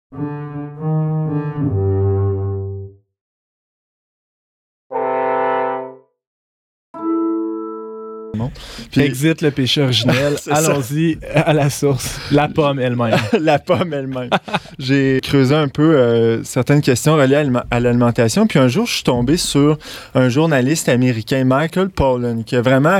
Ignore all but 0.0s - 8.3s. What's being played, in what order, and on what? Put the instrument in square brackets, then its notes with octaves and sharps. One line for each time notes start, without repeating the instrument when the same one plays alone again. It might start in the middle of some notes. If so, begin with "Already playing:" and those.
[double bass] D3
D#3
D3
G2
[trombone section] C3 A4 B4
[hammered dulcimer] A3 E4